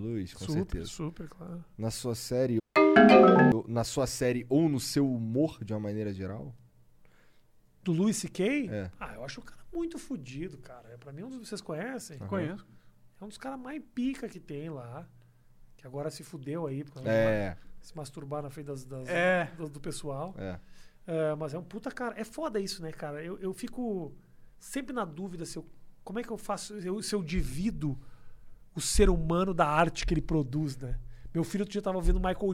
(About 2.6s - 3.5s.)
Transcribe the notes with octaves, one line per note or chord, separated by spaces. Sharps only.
D#4 G4 D#5
G#3 A3 B3 G#4
F#4 G4 C5 D#5 F#5
F#3 A#4
D3 B3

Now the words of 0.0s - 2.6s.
Luiz, com super, certeza. super, claro. Na sua série,